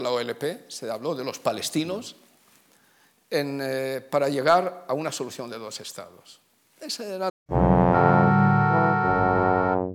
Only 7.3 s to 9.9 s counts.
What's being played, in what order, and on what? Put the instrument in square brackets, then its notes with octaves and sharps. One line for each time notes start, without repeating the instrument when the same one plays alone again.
[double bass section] C2 D3 F#3 [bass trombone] F2
[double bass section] A2 D3 G3 [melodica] F#4 A4 A#4
[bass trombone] E3
[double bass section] G#1 [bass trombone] F#2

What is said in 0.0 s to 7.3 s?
la OLP, se habló de los palestinos eh, para llegar a una solución de dos estados. Esa era